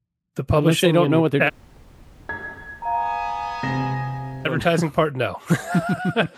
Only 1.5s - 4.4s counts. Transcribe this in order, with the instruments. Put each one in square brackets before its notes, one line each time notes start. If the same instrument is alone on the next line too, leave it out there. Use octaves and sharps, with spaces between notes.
[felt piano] G#6
[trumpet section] B3 G#5 [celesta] F5 A#5
[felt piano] C3 A#6 E7